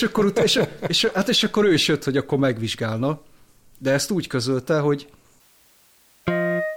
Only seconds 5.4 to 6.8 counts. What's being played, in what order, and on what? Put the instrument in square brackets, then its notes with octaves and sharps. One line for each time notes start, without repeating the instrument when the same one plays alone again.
[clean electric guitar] F3 [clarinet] D#5